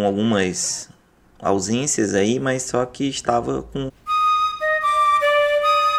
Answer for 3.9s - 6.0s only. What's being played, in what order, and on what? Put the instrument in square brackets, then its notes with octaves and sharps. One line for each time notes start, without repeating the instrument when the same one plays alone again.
[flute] D#6
D#5
D6
D5
D#6